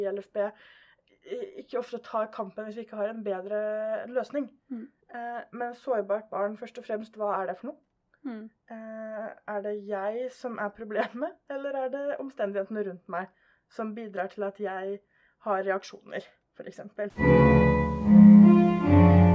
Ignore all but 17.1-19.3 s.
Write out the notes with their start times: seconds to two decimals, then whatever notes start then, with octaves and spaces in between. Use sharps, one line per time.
17.18 D2 C#3 F3 B4
18.02 G#2 F3
18.43 F4
18.84 F#2 C#3 F3 D4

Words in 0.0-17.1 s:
i LFB ikke ofte tar kampen hvis vi ikke har en bedre løsning. Mm. Eh, Men sårbart barn, først og fremst, hva er det for noe? Mm. Eh, Er det jeg som er problemet, eller er det omstendighetene rundt meg som bidrar til at jeg har reaksjoner, f.eks.?